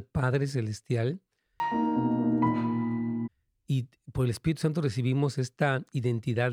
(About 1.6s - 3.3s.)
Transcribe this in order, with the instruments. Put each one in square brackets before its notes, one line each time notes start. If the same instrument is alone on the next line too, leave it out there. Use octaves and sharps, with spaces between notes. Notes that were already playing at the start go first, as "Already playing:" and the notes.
Already playing: [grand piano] A#5
A#3 D#4
B2
A#3 D#4
A#2 B5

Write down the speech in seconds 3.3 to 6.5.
y por el Espíritu Santo recibimos esta identidad